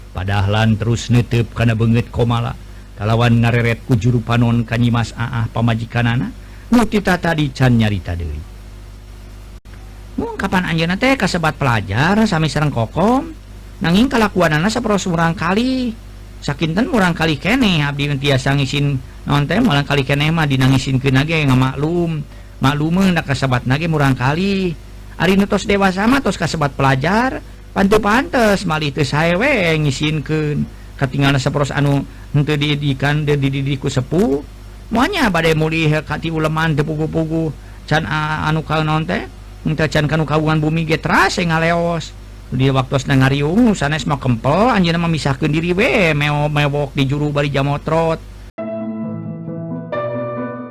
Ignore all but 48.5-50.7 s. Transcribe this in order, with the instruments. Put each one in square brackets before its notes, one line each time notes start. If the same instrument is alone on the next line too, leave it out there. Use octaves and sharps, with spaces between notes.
[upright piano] A2 E5
A2
E3
E3
E3
B3
B2 D5
B3
B3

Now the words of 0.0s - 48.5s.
Padahlan terus netup karena banget komala. Kalawan ngareret ku juru panon kanyimas aah pamajikan anak nu kita tadi can nyarita deui. Mung kapan anjeunna teh kasebat pelajar sami sareng kokom? Nanging kalakuanana saperos urang kali. Sakinten urang kali kene abdi tiasa ngisin non teh malah kali kene mah dinangisinkeun ge ngamaklum maklumeun da kasebat nage murang kali. Ari nu tos dewasa mah tos kasebat pelajar pantu pantes malih teu sae we ngisinkeun. Katinggalna saperos anu henteu dididikan dididiku sepuh. semuanya badai mulihkati uleman tepugu-pugu can anu kal non teh? Minta can kanu kagungan bumi getras e ngaleos. Di waktu ngariung sanes mau kempel anjir memisahkan diri we. Meo mewok di juru bari jamotrot.